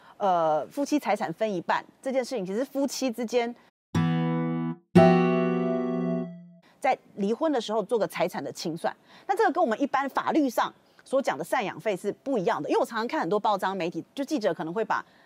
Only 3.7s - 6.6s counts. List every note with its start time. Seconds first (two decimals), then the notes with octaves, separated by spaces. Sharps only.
3.95 E3 B3
4.95 F3 B3 F#4 G4 E5